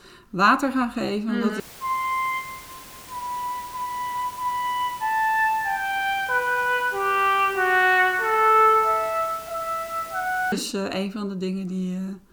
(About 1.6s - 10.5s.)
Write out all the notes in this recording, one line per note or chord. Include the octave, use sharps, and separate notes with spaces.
C6
B5
B5
B5
A5
G5
B4
G4
F#4
A4
E5
E5
F#5